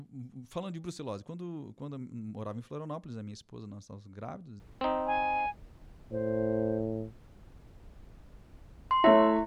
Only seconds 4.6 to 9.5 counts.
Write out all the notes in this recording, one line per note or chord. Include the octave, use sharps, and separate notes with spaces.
C4 D#4
G#5
A2 C5
C6
A3 E4 C#5 E5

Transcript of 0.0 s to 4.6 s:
Falando de brucelose, quando, quando eu morava em Florianópolis, a minha esposa, nós estávamos grávidos,